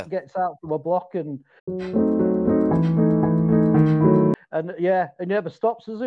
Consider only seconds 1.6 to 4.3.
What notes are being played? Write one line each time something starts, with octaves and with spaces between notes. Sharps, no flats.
F#3
A3 C4 D#4
F#3
A3 C4 D#4
E3
A3 D#4
E3
A3 D#4
D#3
F#3 A3 E4